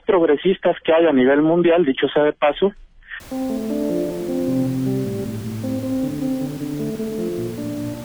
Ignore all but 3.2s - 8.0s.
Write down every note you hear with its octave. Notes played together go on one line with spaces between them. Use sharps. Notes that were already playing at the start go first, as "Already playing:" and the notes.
C4
A3
D4
F3
F3
C4
C3
C3
G3
A2
A2
A2
C4
C4
D3
C4
D3
D3
A3
A3
F3
A#2
D4
A#2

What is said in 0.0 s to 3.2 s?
progresistas que hay a nivel mundial, dicho sea de paso,